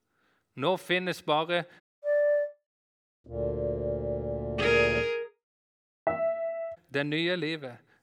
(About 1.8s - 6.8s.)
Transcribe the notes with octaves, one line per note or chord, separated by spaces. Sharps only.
D5
D2 A#2
G#4 A#4
E5